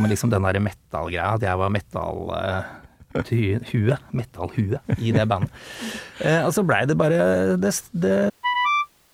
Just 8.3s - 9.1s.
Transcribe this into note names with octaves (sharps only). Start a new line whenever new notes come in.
B5
B5
D6